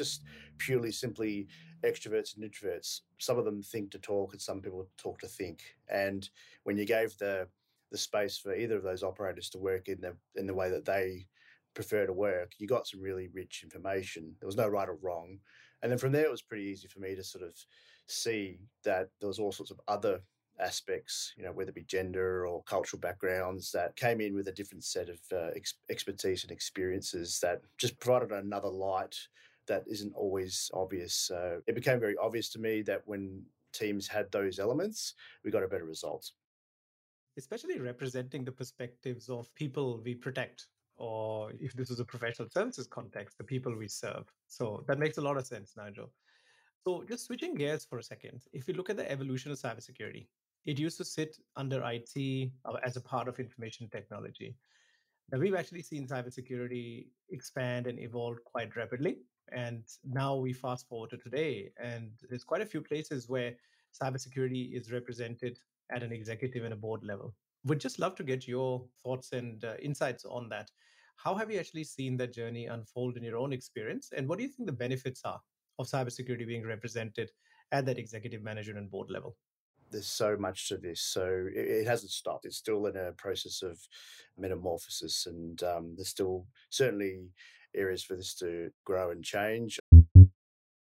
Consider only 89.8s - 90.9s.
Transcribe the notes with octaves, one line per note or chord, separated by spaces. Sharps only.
E2
F#2